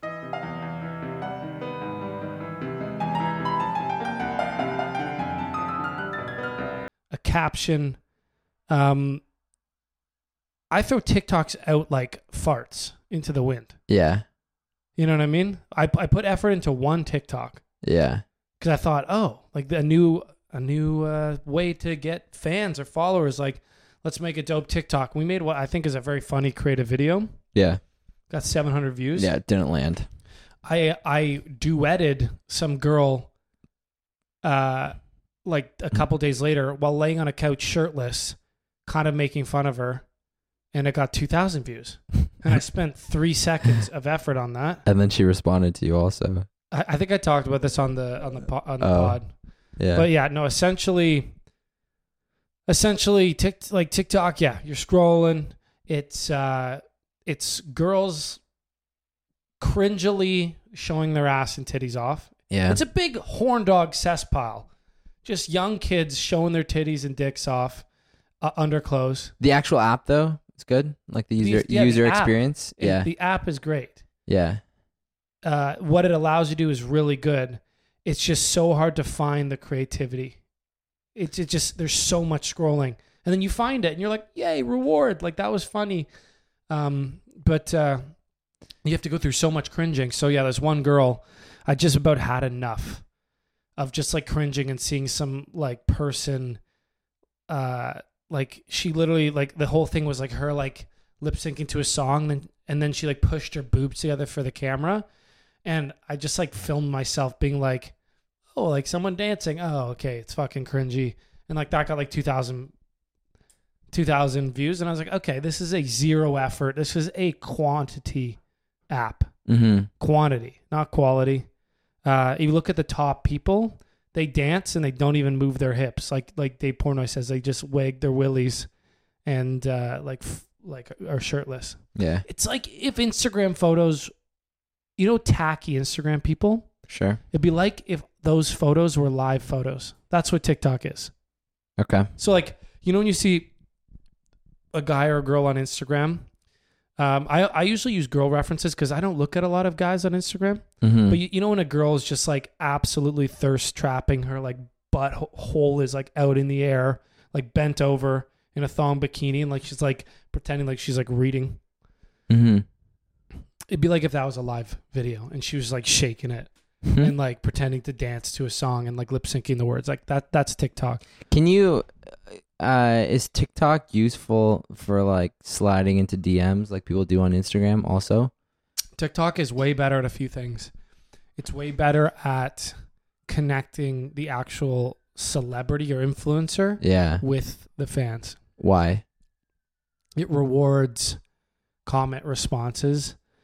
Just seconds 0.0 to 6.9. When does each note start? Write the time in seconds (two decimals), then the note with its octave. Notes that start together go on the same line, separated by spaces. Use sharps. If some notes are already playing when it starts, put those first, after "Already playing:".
0.03 E3 D#5
0.23 C3
0.33 F5
0.43 E2
0.62 E2
0.82 E3
1.02 C3
1.22 G3 F#5
1.42 D#3
1.61 B3
1.81 G#2
2.01 G3
2.21 D#3
2.40 E3
2.61 C3
2.81 G#3
3.00 E2 G#5
3.15 A#5
3.20 E3
3.40 C3
3.45 B5
3.60 F3 A5
3.75 C3 G#5
3.90 G5
4.00 A#3 G5
4.20 C2 F#5
4.39 F3 F5
4.59 C3 F5
4.79 F3 F5
4.95 G5
4.99 D3 F#5
5.18 F2 G#5
5.38 F2 A5
5.54 F3 D#6
5.68 E6
5.78 D3
5.84 F6
5.98 G3 F#6
6.13 A6
6.18 B2
6.28 G#6
6.38 B3
6.43 F6
6.58 C2